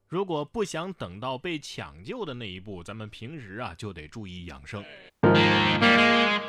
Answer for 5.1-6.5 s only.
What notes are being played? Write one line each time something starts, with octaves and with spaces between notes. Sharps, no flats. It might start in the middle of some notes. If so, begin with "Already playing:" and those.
G#2 F3 A#4
D#3 A#3
G3 A#3
G#3